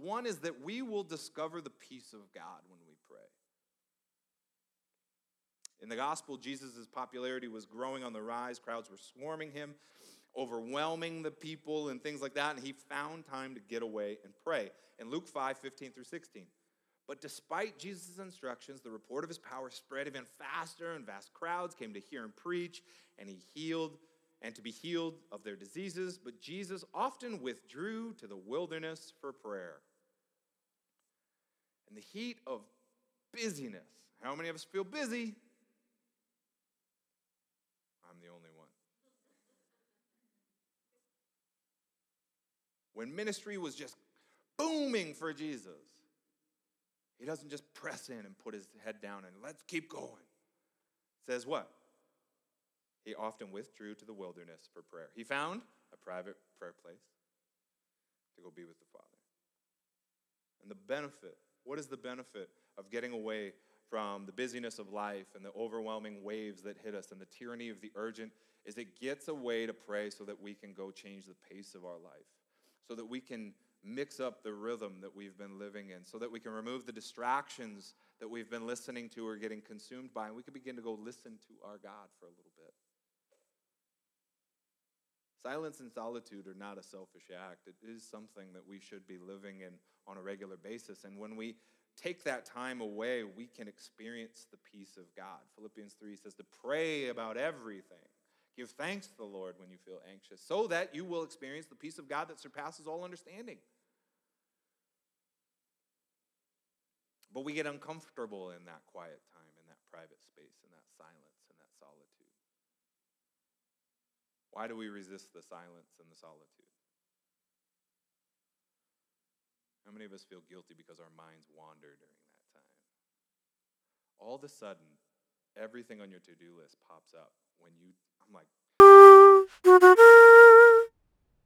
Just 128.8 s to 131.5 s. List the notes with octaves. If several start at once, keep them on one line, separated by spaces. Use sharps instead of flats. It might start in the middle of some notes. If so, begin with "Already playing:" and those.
Already playing: G4
F#4
F#4
A#4